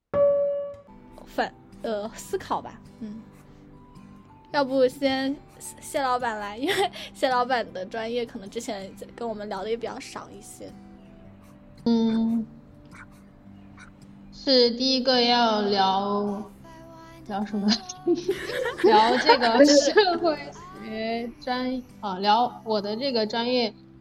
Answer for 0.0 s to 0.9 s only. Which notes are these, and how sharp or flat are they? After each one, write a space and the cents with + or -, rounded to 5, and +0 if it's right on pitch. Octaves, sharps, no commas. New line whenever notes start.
C#5 +45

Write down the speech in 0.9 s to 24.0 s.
反呃思考吧。嗯，要不先谢老板来，因为谢老板的专业可能之前跟我们聊的也比较少一些。嗯，是第一个要聊聊什么？聊这个社会学专啊，聊我的这个专业。